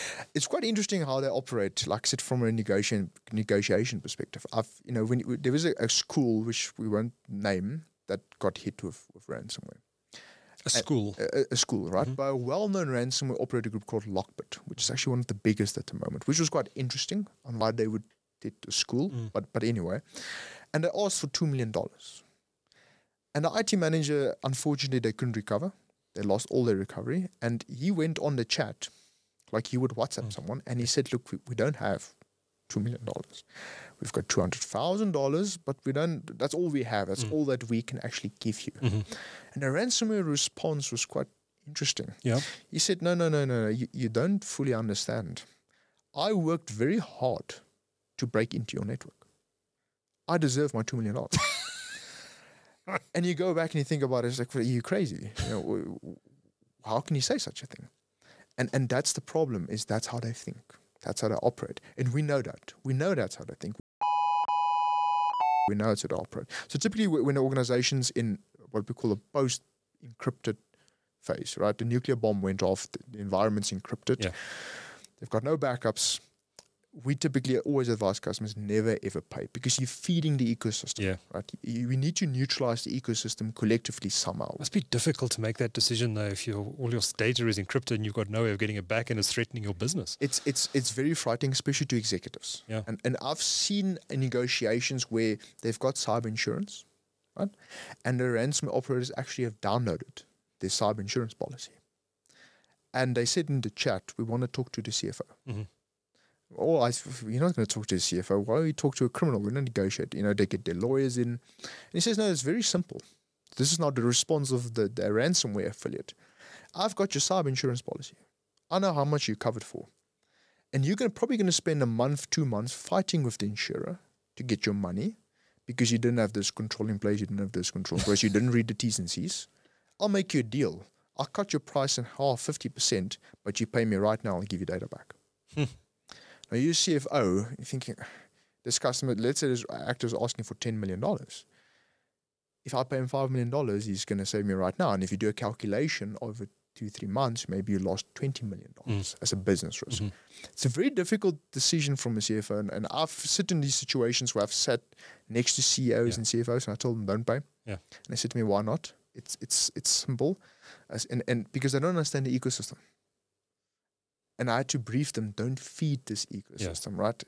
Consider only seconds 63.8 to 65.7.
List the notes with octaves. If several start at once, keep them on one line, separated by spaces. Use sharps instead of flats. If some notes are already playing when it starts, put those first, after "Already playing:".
G#5 B5
G#5 B5
B5
F#5 A5